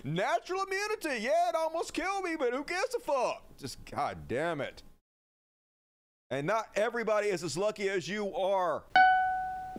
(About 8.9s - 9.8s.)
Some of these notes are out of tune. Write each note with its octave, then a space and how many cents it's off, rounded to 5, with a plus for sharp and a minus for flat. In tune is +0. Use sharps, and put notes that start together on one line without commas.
F#5 +15